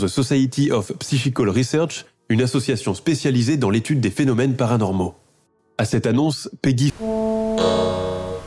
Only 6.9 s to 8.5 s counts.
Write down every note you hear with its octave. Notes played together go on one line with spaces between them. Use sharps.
A3
F#2 D#3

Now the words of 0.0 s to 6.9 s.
The Society of Psychical Research, une association spécialisée dans l'étude des phénomènes paranormaux. À cette annonce, Peggy